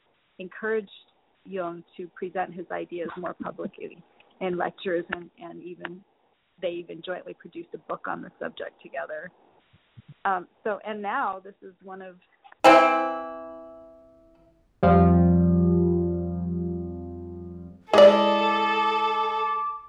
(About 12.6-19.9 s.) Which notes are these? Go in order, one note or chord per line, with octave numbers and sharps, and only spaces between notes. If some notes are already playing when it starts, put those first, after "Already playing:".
E3 C4 E4
F2 F3 G3
G#3 E4 G#4 A4 D5 D#5 D6